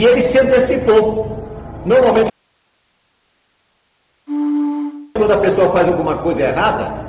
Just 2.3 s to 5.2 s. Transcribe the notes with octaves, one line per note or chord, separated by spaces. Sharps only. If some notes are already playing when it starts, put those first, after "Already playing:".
D4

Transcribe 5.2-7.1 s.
quando a pessoa faz alguma coisa errada